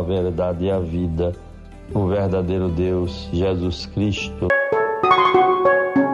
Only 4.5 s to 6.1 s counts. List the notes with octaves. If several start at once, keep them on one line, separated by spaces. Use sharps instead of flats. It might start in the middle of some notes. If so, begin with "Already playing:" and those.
Already playing: C#5
A4
F#4 D#6
C#6
C6
C#6
F#4
C#5
C#4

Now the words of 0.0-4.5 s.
verdade e a vida, o verdadeiro Deus, Jesus Cristo,